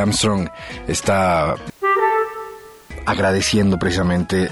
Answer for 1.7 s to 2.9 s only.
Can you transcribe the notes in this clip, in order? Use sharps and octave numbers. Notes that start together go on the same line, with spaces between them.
G4
A#4
A4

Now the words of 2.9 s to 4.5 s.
agradeciendo precisamente